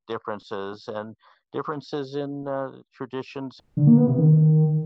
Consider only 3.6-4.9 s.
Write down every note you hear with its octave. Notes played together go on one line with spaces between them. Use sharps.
D3
A#3
B3
C3
D#3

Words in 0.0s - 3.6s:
differences and differences in uh, traditions